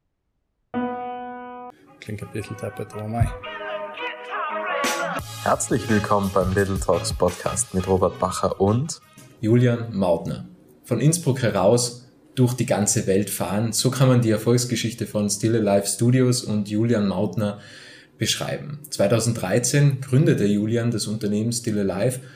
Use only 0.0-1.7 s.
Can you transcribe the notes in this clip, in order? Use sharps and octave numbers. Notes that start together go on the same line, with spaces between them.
B3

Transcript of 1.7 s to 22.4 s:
Klingt ein bisschen deppert, aber mein. Herzlich willkommen beim Little Talks Podcast mit Robert Bacher und Julian Mautner. Von Innsbruck heraus durch die ganze Welt fahren. So kann man die Erfolgsgeschichte von Still Alive Studios und Julian Mautner beschreiben. 2013 gründete Julian das Unternehmen Still Alive,